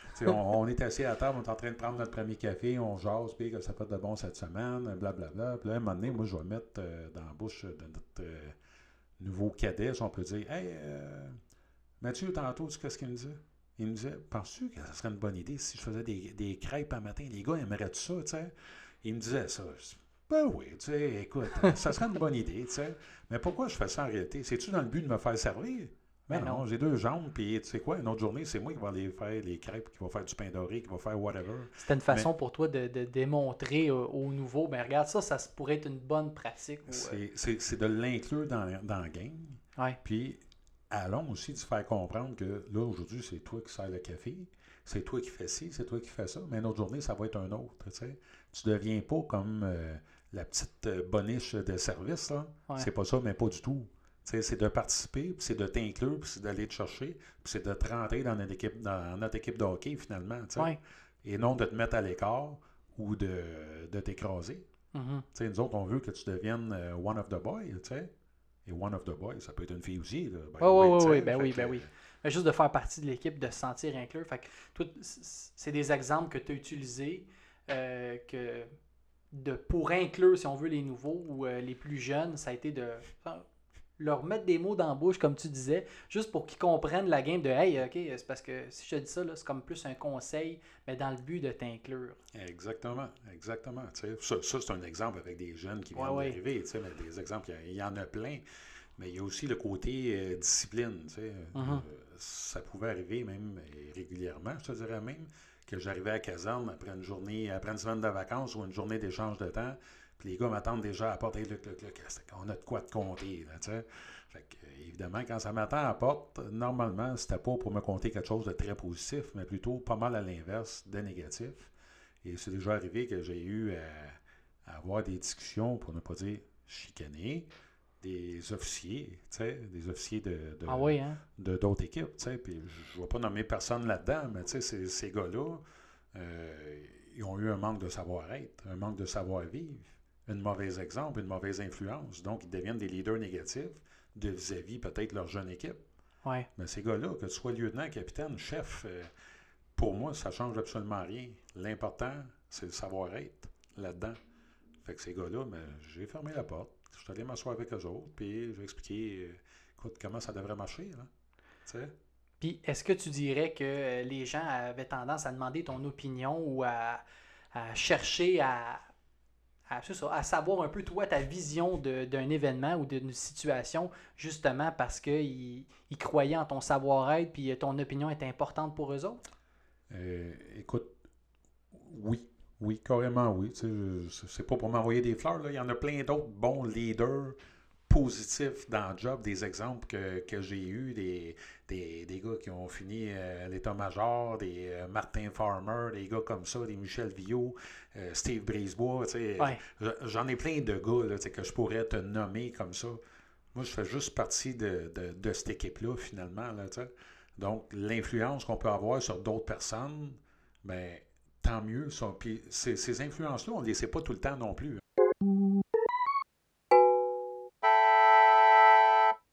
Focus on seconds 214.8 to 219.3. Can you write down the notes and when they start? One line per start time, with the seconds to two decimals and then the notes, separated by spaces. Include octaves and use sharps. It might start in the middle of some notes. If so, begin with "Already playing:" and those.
214.98 F#4 G#4 C5
215.21 G3
215.74 A4 A#4
215.89 B5
216.06 C#6
216.71 F#4 B4 G#5
217.63 A4 E5 G5 B5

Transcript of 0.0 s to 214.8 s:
On, est assis à la table, on est en train de prendre notre premier café, on jase, puis ça fait de bon cette semaine, blablabla. Puis là, à un moment donné, moi, je vais mettre euh, dans la bouche de notre euh, nouveau cadet, on peut dire Hey, Mathieu, tantôt, tu sais qu'est-ce qu'il me disait? Il me disait Penses-tu que ça serait une bonne idée si je faisais des, crêpes un matin? Les gars aimeraient ça, tu sais Il me disait ça. Ben oui, tu sais, écoute, ça serait une bonne idée, tu sais. Mais pourquoi je fais ça en réalité? C'est-tu dans le but de me faire servir? Ben Ben non, non. j'ai deux jambes, puis tu sais quoi, une autre journée, c'est moi qui vais aller faire les crêpes, qui va faire du pain doré, qui va faire whatever. C'était une façon pour toi de, de démontrer euh, aux nouveaux, ben regarde ça, ça pourrait être une bonne pratique. euh, C'est- de l'inclure dans, dans la gang. ouais. Puis, allons aussi de se faire comprendre que là, aujourd'hui, c'est toi qui sers le café, c'est toi qui fais ci, c'est toi qui fais ça, mais une autre journée, ça va être un autre. Tu. Tu deviens pas comme euh, la petite euh, boniche de service. là. Ouais. C'est pas ça, mais pas du tout. C'est de participer, puis c'est de t'inclure, puis c'est d'aller te chercher, puis c'est de te rentrer dans notre équipe, dans notre équipe de hockey, finalement. Ouais. Et non de te mettre à l'écart ou de, de t'écraser. Sais, nous autres, on veut que tu deviennes euh, one of the boys, tu sais. Et one of the boys, ça peut être une fille aussi. Là, ouais, tu sais. ouais, ben oui, ben oui. Mais juste de faire partie de l'équipe, de se sentir inclus. Fait que c'est des exemples que tu as utilisés euh, que de, pour inclure, si on veut, les nouveaux ou euh, les plus jeunes, ça a été de leur mettre des mots dans la bouche, comme tu disais, juste pour qu'ils comprennent la game de Hey, ok, c'est parce que si je te dis ça, là, c'est comme plus un conseil, mais dans le but de t'inclure. Exactement, exactement. tu sais. Ça, ça, c'est un exemple avec des jeunes qui viennent Ouais, ouais. d'arriver. tu sais, mais Des exemples, il y, en a plein. Mais il y a aussi le côté euh, discipline. tu sais. Euh, ça pouvait arriver même euh, régulièrement, je te dirais même, que j'arrivais à caserne après une journée, après une semaine de vacances ou une journée d'échange de temps. Puis les gars m'attendent déjà à la porte. Hey, Luc, Luc, on a de quoi te compter. Là, tu sais. fait que, évidemment, quand ça m'attend à la porte, normalement, c'était pas pour me compter quelque chose de très positif, mais plutôt pas mal à l'inverse, de négatif. Et c'est déjà arrivé que j'ai eu à, à avoir des discussions, pour ne pas dire chicaner, des officiers, des officiers de, de- Ah oui, hein? de d'autres équipes, puis je ne vais pas nommer personne là-dedans, mais ces, ces gars-là, euh, ils ont eu un manque de savoir-être, un manque de savoir-vivre, un mauvais exemple, une mauvaise influence. Donc, ils deviennent des leaders négatifs de vis-à-vis peut-être leur jeune équipe. Ouais. Mais ces gars-là, que tu sois lieutenant, capitaine, chef, euh, pour moi, ça change absolument rien. L'important, c'est le savoir-être là-dedans. Fait que ces gars-là, ben, j'ai fermé la porte. Je suis allé m'asseoir avec eux autres, puis j'ai expliqué, euh, écoute, comment ça devrait marcher, là. Puis, est-ce que tu dirais que euh, les gens avaient tendance à demander ton opinion ou à, à chercher à, à, c'est ça, à savoir un peu, toi, ta vision d'un événement ou d'une situation, justement parce qu'ils ils croyaient en ton savoir-être puis ton opinion est importante pour eux autres? Euh, écoute, oui. Oui, carrément oui. C'est pas pour m'envoyer des fleurs. Là. Il y en a plein d'autres bons leaders positifs dans le job, des exemples que, que j'ai eus, des, des, des gars qui ont fini euh, l'état-major, des euh, Martin Farmer, des gars comme ça, des Michel Villot, euh, Steve Brisebois. Ouais. J'en ai plein de gars là, que je pourrais te nommer comme ça. Moi, je fais juste partie de, de, de cette équipe-là, finalement. Là. Donc, l'influence qu'on peut avoir sur d'autres personnes, ben, tant mieux. ça. Puis ces, ces influences-là, on ne les sait pas tout le temps non plus.